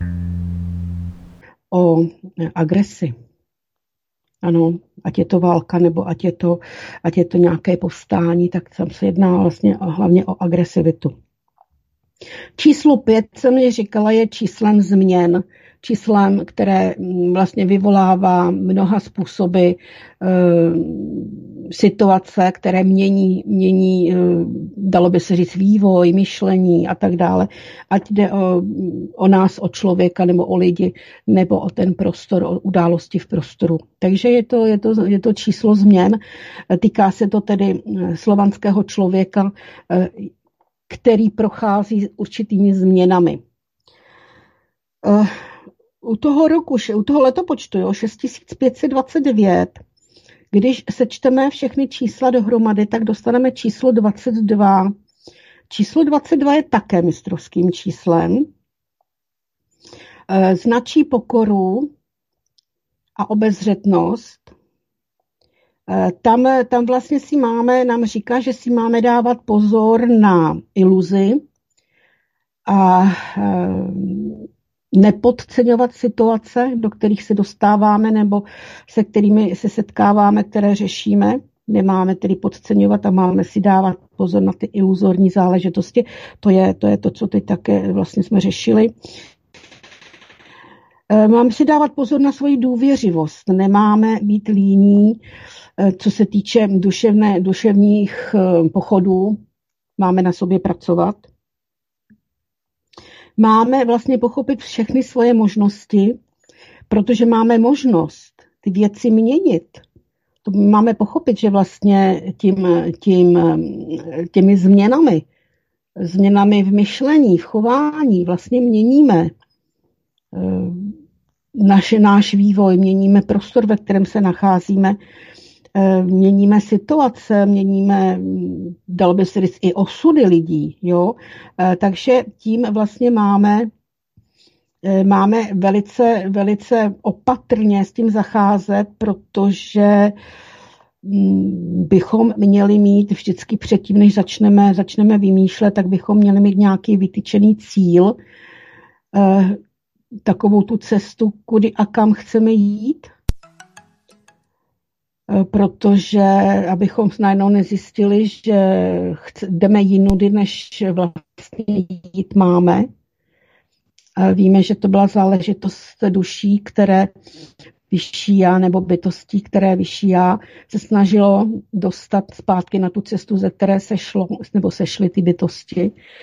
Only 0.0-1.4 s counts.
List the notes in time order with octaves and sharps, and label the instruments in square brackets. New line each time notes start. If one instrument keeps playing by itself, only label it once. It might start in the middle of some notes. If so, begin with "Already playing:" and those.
[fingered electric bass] F2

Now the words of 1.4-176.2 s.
o agresi. Ano, ať je to válka nebo ať je to, ať je to nějaké povstání, tak tam se jedná vlastně hlavně o agresivitu. Číslo pět jsem ji říkala, je číslem změn číslem, které vlastně vyvolává mnoha způsoby e, situace, které mění, mění, e, dalo by se říct, vývoj, myšlení a tak dále. Ať jde o, o nás, o člověka, nebo o lidi, nebo o ten prostor, o události v prostoru. Takže je to, je to, je to číslo změn. Týká se to tedy e, slovanského člověka, který prochází určitými změnami u toho roku, u toho letopočtu, jo, 6529, když sečteme všechny čísla dohromady, tak dostaneme číslo 22. Číslo 22 je také mistrovským číslem. E, značí pokoru a obezřetnost. E, tam, tam vlastně si máme, nám říká, že si máme dávat pozor na iluzi a e, nepodceňovat situace, do kterých se dostáváme nebo se kterými se setkáváme, které řešíme. Nemáme tedy podceňovat a máme si dávat pozor na ty iluzorní záležitosti. To je to, je to co teď také vlastně jsme řešili. E, máme si dávat pozor na svoji důvěřivost. Nemáme být líní, e, co se týče duševné, duševních e, pochodů. Máme na sobě pracovat máme vlastně pochopit všechny svoje možnosti, protože máme možnost ty věci měnit. To máme pochopit, že vlastně tím, tím, těmi změnami, změnami v myšlení, v chování vlastně měníme eh, naše, náš vývoj, měníme prostor, ve kterém se nacházíme měníme situace, měníme, dalo by se říct, i osudy lidí. Jo? Eh, takže tím vlastně máme eh, máme velice, velice opatrně s tím zacházet, protože mm, bychom měli mít vždycky předtím, než začneme, začneme vymýšlet, tak bychom měli mít nějaký vytyčený cíl, takovou tu cestu, kudy a kam chceme jít. Eh, protože abychom najednou nezjistili, že jdeme jinudy, než vlastně jít máme. Víme, že to byla záležitost duší, které vyšší já nebo bytostí, které vyšší já se snažilo dostat zpátky na tu cestu, ze které se šlo, nebo sešly ty bytosti,